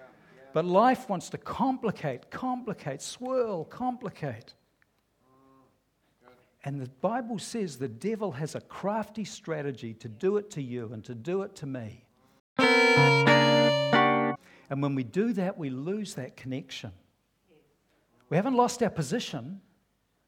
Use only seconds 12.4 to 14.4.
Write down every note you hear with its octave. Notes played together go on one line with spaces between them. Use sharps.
B3 C4 A#4
C#3
A#3 D4 G#4 D5 A#5
A#3 D4 G4 F#5 C#6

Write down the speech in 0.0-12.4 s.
But life wants to complicate, complicate, swirl, complicate. And the Bible says the devil has a crafty strategy to do it to you and to do it to me.